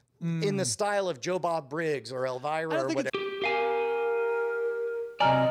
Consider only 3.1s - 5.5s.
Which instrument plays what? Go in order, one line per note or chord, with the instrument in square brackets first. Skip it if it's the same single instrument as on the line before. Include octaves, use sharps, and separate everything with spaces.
[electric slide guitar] G4
[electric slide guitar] G4 F5 G#5 [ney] A#4
[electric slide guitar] C3 F#3 D5 [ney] D#5 [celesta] G#5 A#5 F6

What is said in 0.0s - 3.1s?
In the style of Joe Bob Briggs or Elvira Hmm. I don't or think it's.